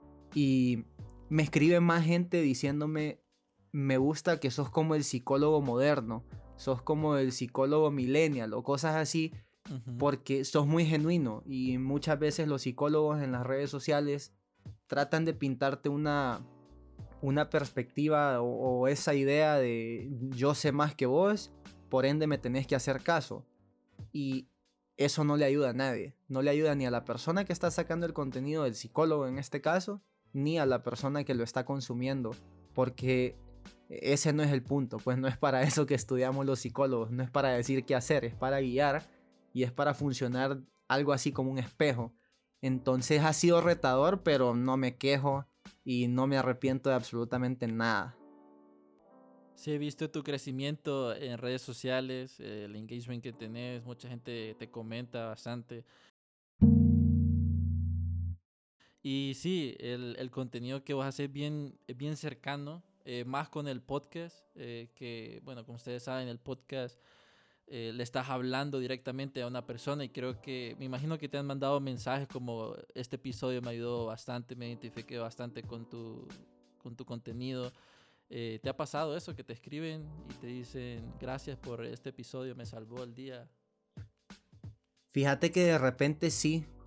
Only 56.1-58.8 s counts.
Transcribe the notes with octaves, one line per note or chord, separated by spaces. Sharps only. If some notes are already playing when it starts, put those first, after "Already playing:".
F2 D3 G#3 A#3